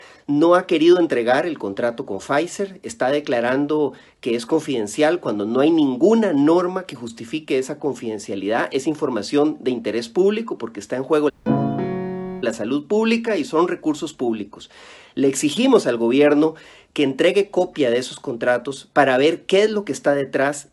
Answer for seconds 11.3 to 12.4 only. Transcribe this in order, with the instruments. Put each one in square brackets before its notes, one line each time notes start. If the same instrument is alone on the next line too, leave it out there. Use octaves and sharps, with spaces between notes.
[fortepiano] A2 C#3 [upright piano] B4
[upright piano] F#3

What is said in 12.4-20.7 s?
la salud pública y son recursos públicos. Le exigimos al gobierno que entregue copia de esos contratos para ver qué es lo que está detrás,